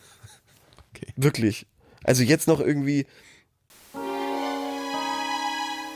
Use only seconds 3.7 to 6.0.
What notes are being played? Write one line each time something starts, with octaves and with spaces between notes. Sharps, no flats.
C#4 F4 G4 A#4
D5 F#5 C6
G#5 B5
D#4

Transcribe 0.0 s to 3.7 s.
Okay. Wirklich. Also jetzt noch irgendwie,